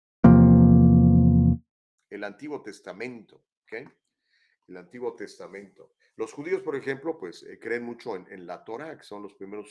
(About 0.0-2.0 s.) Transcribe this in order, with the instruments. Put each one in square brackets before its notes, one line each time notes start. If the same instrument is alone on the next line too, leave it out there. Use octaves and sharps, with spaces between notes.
[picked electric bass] E2 C3 F3 A#3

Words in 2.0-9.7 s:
El Antiguo Testamento, ¿ok? El Antiguo Testamento. Los judíos, por ejemplo, pues eh, creen mucho en, la Torah, que son los primeros